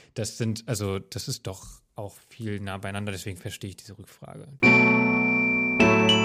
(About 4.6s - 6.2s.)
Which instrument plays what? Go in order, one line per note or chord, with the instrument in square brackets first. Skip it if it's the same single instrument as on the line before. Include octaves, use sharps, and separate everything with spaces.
[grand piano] B2 F#3 A3 [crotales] D7
[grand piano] A2 F#3 A3 E4 [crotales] E7
[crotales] F#7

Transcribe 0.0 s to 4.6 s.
das sind, also das ist doch auch viel nah beieinander, deswegen verstehe ich diese Rückfrage,